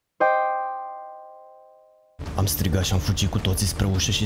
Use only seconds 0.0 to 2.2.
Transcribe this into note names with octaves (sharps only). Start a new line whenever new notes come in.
C5 D#5 G5 D6